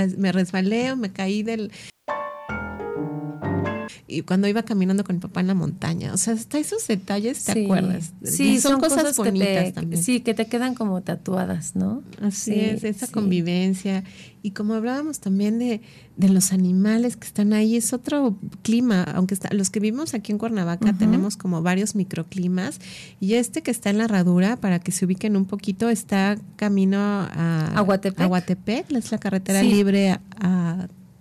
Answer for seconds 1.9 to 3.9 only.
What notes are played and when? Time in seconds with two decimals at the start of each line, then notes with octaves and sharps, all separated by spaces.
2.08 D5 A5 C6 C#6 A6
2.49 E1 F6 C#7
2.79 G#4 A#4
2.96 D3 D#3
3.42 G1 G2 C#3 F3 F4 A#6
3.64 A3 D5 C6 G#6 C7 E7